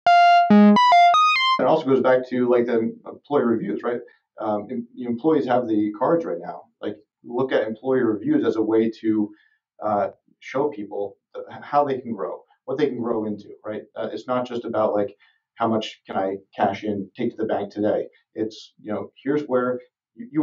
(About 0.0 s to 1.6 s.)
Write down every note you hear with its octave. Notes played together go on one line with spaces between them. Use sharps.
F5
G#3
B5
F5
D#6
C6